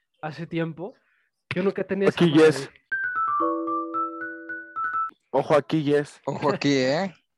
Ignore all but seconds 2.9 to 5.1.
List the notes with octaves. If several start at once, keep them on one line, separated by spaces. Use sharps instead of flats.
G6
F#6
E6
D6
E4 B4 D5 C#6
D6
E6
F#6
F#6
E6
F#6
E6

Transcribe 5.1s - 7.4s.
Ojo aquí, yes. Ojo aquí, ¿eh?